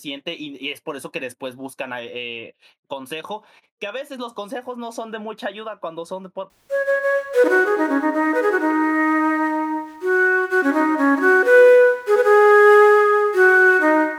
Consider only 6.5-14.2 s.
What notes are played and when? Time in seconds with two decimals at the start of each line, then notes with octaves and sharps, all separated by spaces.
6.71 C#5
6.86 C#5
7.03 C#5
7.35 B4
7.45 D#4
7.49 F#4
7.66 G#4
7.78 D#4
7.89 C#4
8.01 D#4
8.13 D#4
8.34 B4
8.43 G#4
8.52 F#4
8.60 D#4
10.02 F#4
10.51 F#4
10.63 C#4
10.73 D#4
10.98 C#4
11.17 D#4
11.21 F#4
11.45 B4
12.07 G#4
12.17 B4
12.24 G#4
13.35 F#4
13.81 D#4